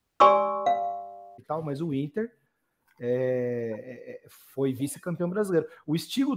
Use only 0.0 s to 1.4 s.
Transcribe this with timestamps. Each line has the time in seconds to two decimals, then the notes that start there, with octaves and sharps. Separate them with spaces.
0.20 G4 D5 G#5 C6 C#6 E6
0.66 F5